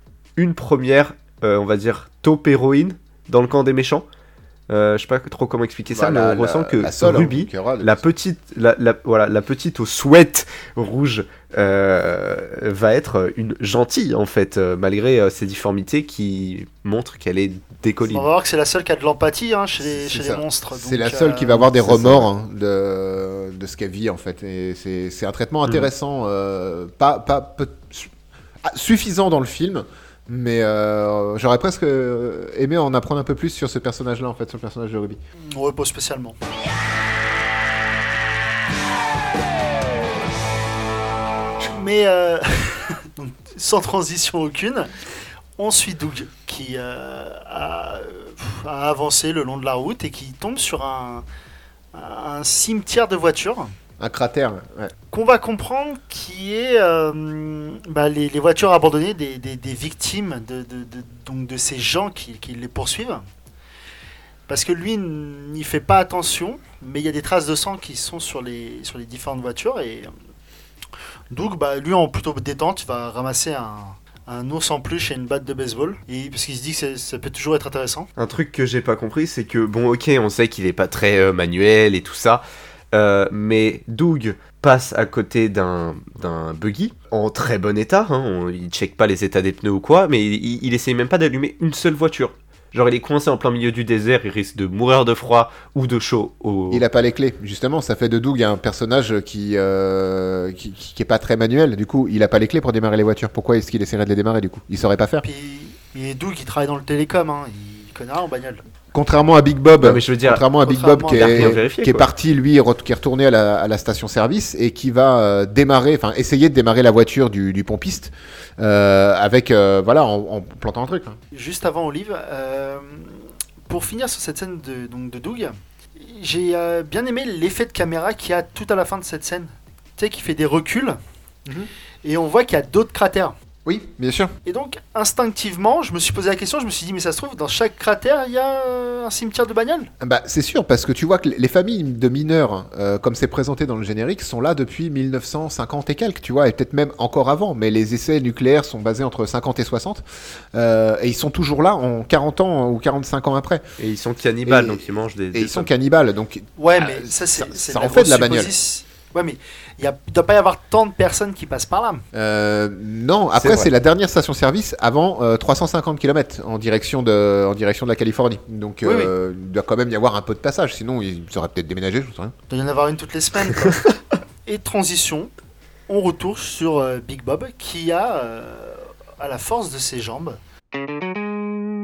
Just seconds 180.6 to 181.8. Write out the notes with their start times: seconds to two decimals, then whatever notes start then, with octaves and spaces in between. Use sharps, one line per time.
180.74 C#3
180.88 D3
181.02 F#3
181.16 G#3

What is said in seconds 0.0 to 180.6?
une première, euh, on va dire, taupe héroïne dans le camp des méchants. Euh, je sais pas trop comment expliquer ça, mais la- on ressent la- que la seule, hein, Ruby, la petite, la, la- voilà, la petite au sweat rouge euh, va être une gentille en fait, euh, malgré euh, ses difformités qui montrent qu'elle est On décolline. va voir que c'est la seule qui a de l'empathie hein, chez les, chez monstres. C'est la seule euh, qui va avoir des remords hein, de, de ce qu'elle vit en fait. Et c'est un traitement Mhm. intéressant, euh, pas, pas peu- su- ah, suffisant dans le film, mais euh, j'aurais presque aimé en apprendre un peu plus sur ce personnage-là en fait, sur le personnage de Ruby. On repose spécialement. Mais euh, sans transition aucune, on suit Doug qui euh, a, a avancé le long de la route et qui tombe sur un, un cimetière de voitures Un cratère, ouais. qu'on va comprendre qui est euh, bah, les, les voitures abandonnées des, des- des victimes de, de- de- donc de ces gens qui, qui les poursuivent. Parce que lui n'y fait pas attention, mais il y a des traces de sang qui sont sur les, sur les différentes voitures. Et euh, Doug, bah, lui en plutôt détente, il va ramasser un, un ours en peluche et une batte de baseball. Et, parce qu'il se dit que ça peut toujours être intéressant. Un truc que j'ai pas compris, c'est que bon, ok, on sait qu'il est pas très euh, manuel et tout ça, euh, mais Doug passe à côté d'un d'un buggy en très bon état. Hein, on- il check pas les états des pneus ou quoi, mais il, il, il essaye même pas d'allumer une seule voiture. Genre, il est coincé en plein milieu du désert, il risque de mourir de froid ou de chaud. Au... Il a pas les clés, justement. Ça fait de Doug un personnage qui, euh, qui, qui- qui est pas très manuel. Du coup, il a pas les clés pour démarrer les voitures. Pourquoi est-ce qu'il essaierait de les démarrer du coup? Il saurait pas faire. Puis, Doug, il travaille dans le télécom, hein, il connaît rien en bagnole. Contrairement à Big Bob, Non, mais je veux dire, contrairement à Big contrairement Bob qui est, vérifié, qui est quoi. parti, lui, qui est retourné à la, à la station-service et qui va euh, démarrer, enfin essayer de démarrer la voiture du, du pompiste euh, avec, euh, voilà, en, en plantant un truc. hein. juste avant Olive, euh, pour finir sur cette scène de, donc de Doug, j'ai euh, bien aimé l'effet de caméra qu'il y a tout à la fin de cette scène. Tu sais, qui fait des reculs, Mhm. et on voit qu'il y a d'autres cratères. Oui, bien sûr. Et donc, instinctivement, je me suis posé la question, je me suis dit, mais ça se trouve, dans chaque cratère, il y a euh, un cimetière de bagnole? Bah, c'est sûr, parce que tu vois que les familles de mineurs, euh, comme c'est présenté dans le générique, sont là depuis 1950 et quelques, tu vois, et peut-être même encore avant, mais les essais nucléaires sont basés entre 50 et 60, euh, et ils sont toujours là en 40 ans ou 45 ans après. Et ils sont cannibales, Et- donc ils mangent des. Et des ils sont cannibales, donc Ouais, Ah, mais ça, c'est ça- en fait de la bagnole. Ouais, mais il ne doit pas y avoir tant de personnes qui passent par là. Euh, non, après c'est la dernière station-service avant euh, 350 km en direction de, en direction de la Californie. Donc Oui, euh, il doit quand même y avoir un peu de passage, sinon il serait peut-être déménagé, je sais rien. Il doit y en avoir une toutes les semaines. quoi. Et transition, on retourne sur euh, Big Bob qui a, euh, à la force de ses jambes,